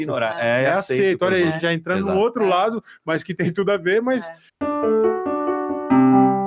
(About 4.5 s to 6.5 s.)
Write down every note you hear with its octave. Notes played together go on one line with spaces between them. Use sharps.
D4
A3
F#4
D4
F#4
D4
C3
G3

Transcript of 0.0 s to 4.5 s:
ignorar. É. É, É aceito. Olha aí, já entrando Exato. no outro É. lado, mas que tem tudo a ver, mas É.